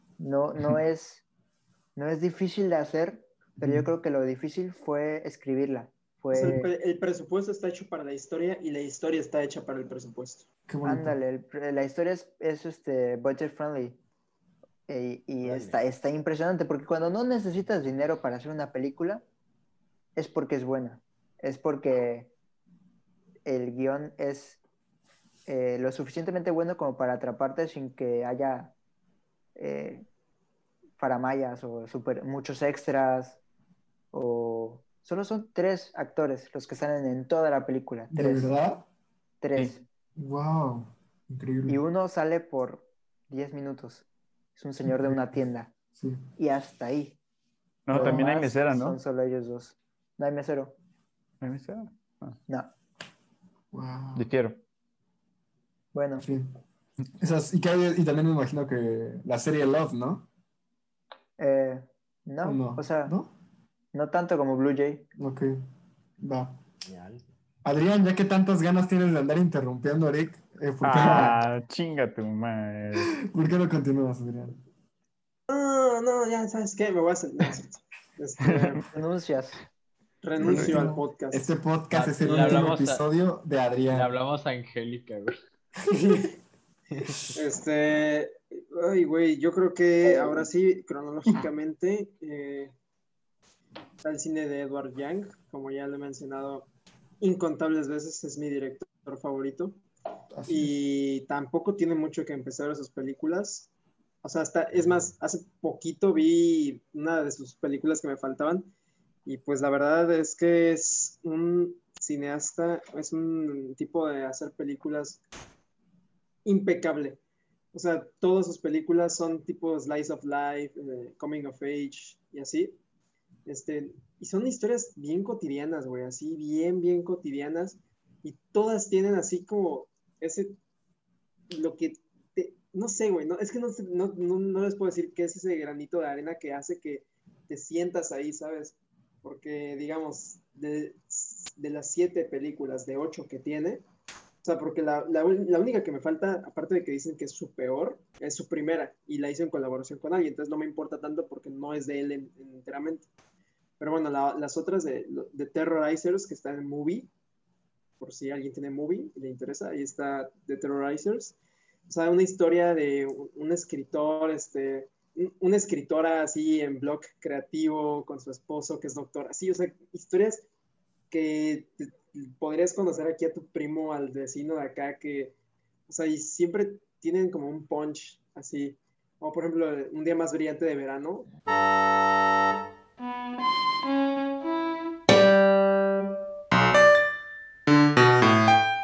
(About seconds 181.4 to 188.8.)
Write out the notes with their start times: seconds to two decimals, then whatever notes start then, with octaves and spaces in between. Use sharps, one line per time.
181.47 G2 A4 A#5
183.00 B3
183.41 C6
183.86 C#4
184.43 E4
185.09 G3
186.51 B1
186.74 D5
186.95 A6
187.67 D3
187.97 B2
188.22 A2
188.48 G5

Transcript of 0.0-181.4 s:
no, no, es, no es difícil de hacer, pero yo creo que lo difícil fue escribirla. O sea, el, Fue, pre- el presupuesto está hecho para la historia y la historia está hecha para el presupuesto. Ándale, el la historia es, es, este, budget friendly. E- y está, está impresionante porque cuando no necesitas dinero para hacer una película, es porque es buena. Es porque el guion es eh, lo suficientemente bueno como para atraparte sin que haya eh, faramayas o super, muchos extras. O solo son tres actores los que salen en toda la película. ¿De Tres. verdad? Tres. Sí. Wow. Increíble. Y uno sale por 10 minutos. Es un señor de una tienda. Sí. Y hasta ahí. No, también hay mesera, ¿no? Son solo ellos dos. No hay mesero. ¿Hay mesera? No. Wow. Difiero. Bueno, En fin. Esas, y, que- y también me imagino que la serie Love, ¿no? eh, no, ¿O no? O sea, no? ¿No? tanto como Blue Jay. Ok. Va. Genial. Adrián, ya que tantas ganas tienes de andar interrumpiendo a Eric, eh, ¿por, qué Ah, chinga tu madre. no, ¿por qué no continúas, Adrián? No, no, ya sabes qué, me voy a sentar. Este, Renuncias. renuncio al podcast. Este podcast Ah, es el le último a- episodio de Le Adrián. hablamos a Angélica, güey. Este, ay, güey, yo creo que ahora sí, cronológicamente, eh, está el cine de Edward Young, como ya lo he mencionado incontables veces, es mi director favorito. Así Y tampoco tiene mucho que empezar sus películas. O sea, hasta, es más, hace poquito vi una de sus películas que me faltaban. Y pues la verdad es que es un cineasta, es un tipo de hacer películas impecable. O sea, todas sus películas son tipo slice of life, eh, coming of age y así. Este, y son historias bien cotidianas, güey, así bien, bien cotidianas. Y todas tienen así como ese, lo que, te- no sé, güey, no, es que no, no, no, no les puedo decir qué es ese granito de arena que hace que te sientas ahí, ¿sabes? Porque, digamos, de, de las siete películas, de ocho que tiene, o sea, porque la, la, la única que me falta, aparte de que dicen que es su peor, es su primera, y la hizo en colaboración con alguien, entonces no me importa tanto porque no es de él en- en- enteramente. Pero bueno, la- las otras de, de Terrorizers, que están en Movie, por si alguien tiene Movie y le interesa, ahí está The Terrorizers. O sea, una historia de un, un escritor, este, un- una escritora así en blog creativo con su esposo que es doctor, así, o sea, historias que te- podrías conocer aquí a tu primo, al vecino de acá, que, o sea, y siempre tienen como un punch así. O por ejemplo, un día más brillante de verano,